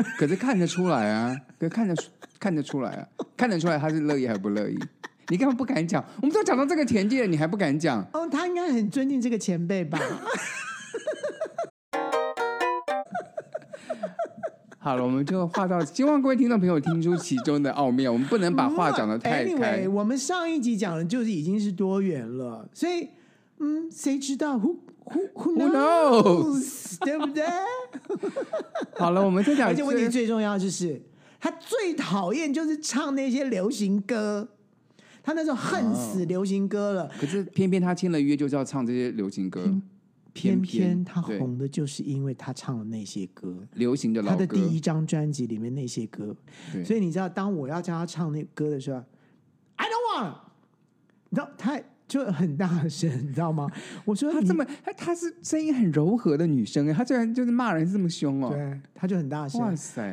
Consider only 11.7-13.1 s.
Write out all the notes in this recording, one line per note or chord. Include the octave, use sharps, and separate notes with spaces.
D#3 F3 C#4
C4 A#4 C5 D#5
B2 A#4
F4 B4 B5
C4 D5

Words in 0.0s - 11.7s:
可是看得出来啊， 可看得看得出来啊，看得出来他是乐意还是不乐意？你干嘛不敢讲？我们都讲到这个田地了，你还不敢讲？哦，他应该很尊敬这个前辈吧。